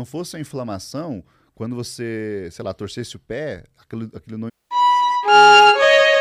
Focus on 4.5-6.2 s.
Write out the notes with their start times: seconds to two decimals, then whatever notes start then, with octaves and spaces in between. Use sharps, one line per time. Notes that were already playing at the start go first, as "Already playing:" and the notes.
4.73 B5
5.26 G#4 F6
5.77 C#5 D#5